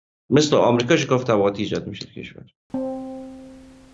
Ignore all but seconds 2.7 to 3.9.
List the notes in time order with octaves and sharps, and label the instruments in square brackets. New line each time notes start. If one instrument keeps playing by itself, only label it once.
[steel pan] C4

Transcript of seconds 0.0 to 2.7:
مثل آمریکا شکاف طبقاتی ایجاد میشه کشور.